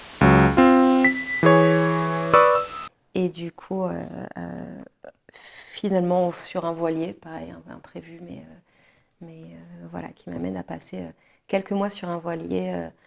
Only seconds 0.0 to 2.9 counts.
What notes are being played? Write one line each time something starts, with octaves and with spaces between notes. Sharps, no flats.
C#2 F#3
C4 F4
B6
E3 G#4 C#5
B4 D5 C#6 D#6 E6
E6